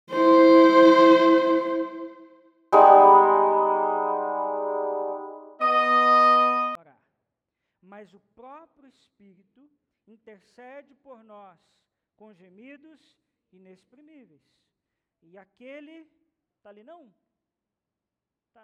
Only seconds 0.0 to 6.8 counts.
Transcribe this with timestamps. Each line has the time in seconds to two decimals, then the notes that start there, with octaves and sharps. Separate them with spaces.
0.11 E4 C5
2.72 G3 G#3 B3 D#4
5.61 B3 D#5